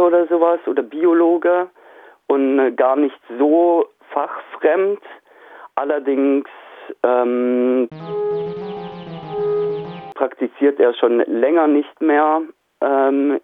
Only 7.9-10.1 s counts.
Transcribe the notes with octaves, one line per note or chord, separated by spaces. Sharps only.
D#3
E3 G#3 G#4
E3
F3
F3
F#3 G3 G4
F3
F3
E3
G4
D#3 G#3 G#4
F3
D#3
E3
D#3
F3 G3 G4